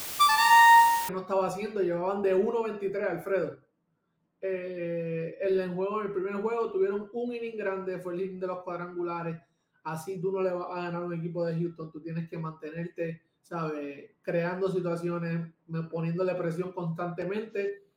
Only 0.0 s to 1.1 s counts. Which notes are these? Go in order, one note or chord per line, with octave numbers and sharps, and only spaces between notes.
D6
A5
A#5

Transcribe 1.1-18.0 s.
no estaba haciendo. Llevaban de 1.23 Alfredo. Eh, en el juego, en el primer juego tuvieron un inning grande, fue el inning de los cuadrangulares. Así tú no le vas a ganar a un equipo de Houston, tú tienes que mantenerte, ¿sabes? Creando situaciones, poniéndole presión constantemente